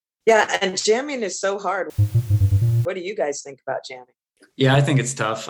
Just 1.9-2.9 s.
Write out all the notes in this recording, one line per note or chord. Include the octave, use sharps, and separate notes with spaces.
G#2
A#2
G#2
G2
G2
A#2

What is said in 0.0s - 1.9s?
Yeah, and jamming is so hard.